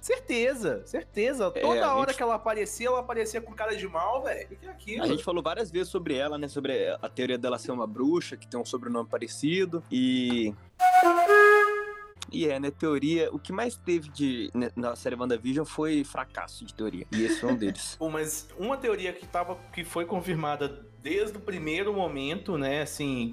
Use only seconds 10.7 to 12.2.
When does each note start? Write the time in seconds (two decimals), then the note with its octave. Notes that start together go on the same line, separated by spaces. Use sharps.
10.81 F#5
10.92 F#5
11.04 F4
11.16 F5
11.28 G#4